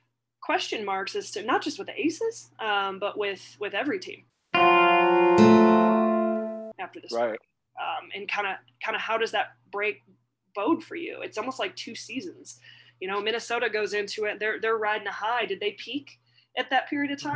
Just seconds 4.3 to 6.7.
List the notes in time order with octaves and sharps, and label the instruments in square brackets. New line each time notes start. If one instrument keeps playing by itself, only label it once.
[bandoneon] F3 F#3 F#4 [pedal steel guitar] F4
[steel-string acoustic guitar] A3